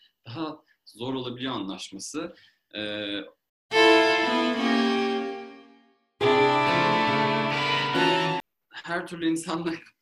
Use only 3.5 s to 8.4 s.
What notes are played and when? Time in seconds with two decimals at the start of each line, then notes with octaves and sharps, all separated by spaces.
3.72 E4 F4 A4
4.19 B3 E4
4.57 A#3 C#4 G4
6.21 C3 D4 E4 G#4
6.67 C#3 F3 A3
7.07 C#3
7.52 B3 A#4 B5
7.95 E3 C#4 F4 F#4 A5 A#5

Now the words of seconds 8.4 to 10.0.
her türlü insanla